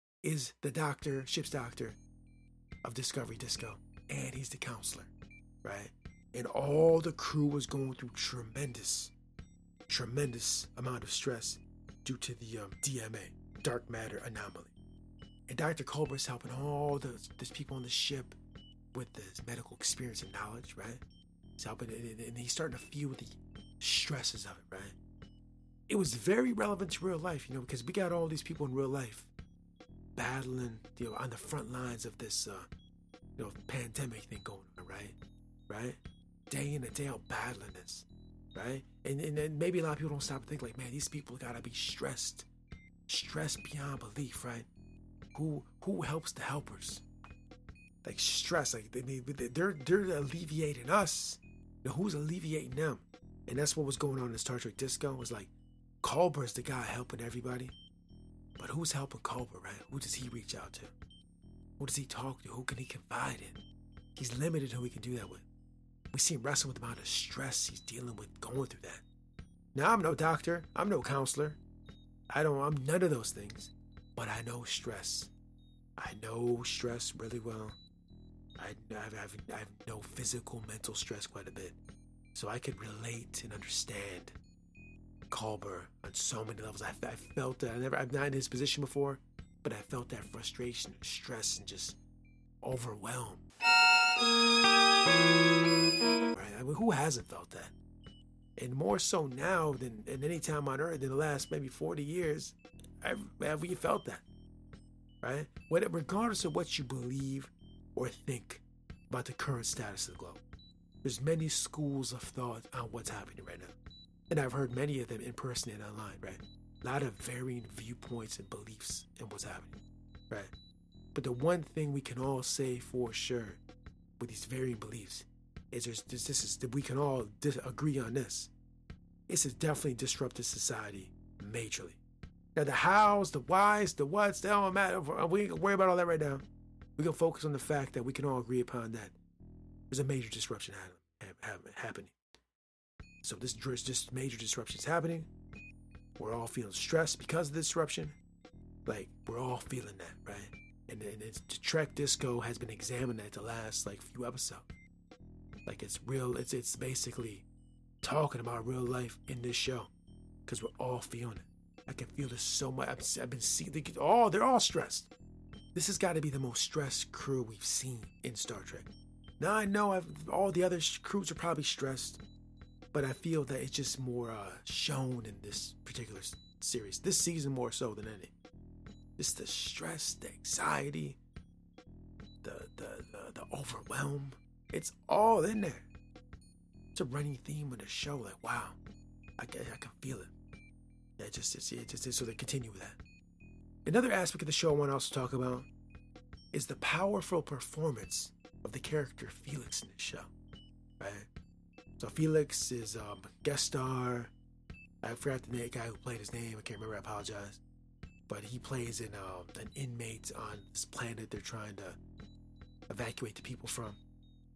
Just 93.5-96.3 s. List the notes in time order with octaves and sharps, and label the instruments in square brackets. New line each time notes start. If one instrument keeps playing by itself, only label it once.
[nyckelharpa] F#5 A#5 [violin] F6 E7
[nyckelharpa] A#3 [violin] D#6 G#6
[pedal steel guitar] G4
[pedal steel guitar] E3 [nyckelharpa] F4 C#5
[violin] D#7
[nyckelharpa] A#3 E4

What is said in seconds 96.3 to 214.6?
Right? I mean, who hasn't felt that? And more so now than, than any time on earth in the last maybe 40 years, have we felt that? Right? When, regardless of what you believe or think about the current status of the globe, there's many schools of thought on what's happening right now. And I've heard many of them in person and online, right? A lot of varying viewpoints and beliefs in what's happening, right? But the one thing we can all say for sure with these varying beliefs is there's, this is that we can all dis- agree on this. This has definitely disrupted society majorly. Now the hows, the whys, the whats, they don't matter. We ain't worry about all that right now. We can focus on the fact that we can all agree upon that there's a major disruption happening. So this this major disruption is happening. We're all feeling stressed because of the disruption. Like we're all feeling that, right? And, and it's the Trek Disco has been examined at the last like few episodes. Like it's real. It's it's basically talking about real life in this show because we're all feeling it. I can feel this so much. I've, been seeing. Oh, they're all stressed. This has got to be the most stressed crew we've seen in Star Trek. Now I know I've, all the other crews are probably stressed, but I feel that it's just more uh, shown in this particular series, this season more so than any. Just the stress, the anxiety, the the the, the overwhelm. It's all in there. It's a running theme of the show. Like, wow, I, I, I can feel it. Yeah, just, it's, it just so they continue with that. Another aspect of the show I want to also talk about is the powerful performance of the character Felix in this show. Right? So Felix is um, guest star. I forgot the name, guy who played his name. I can't remember. I apologize. But he plays in um, an inmate on this planet they're trying to evacuate the people from.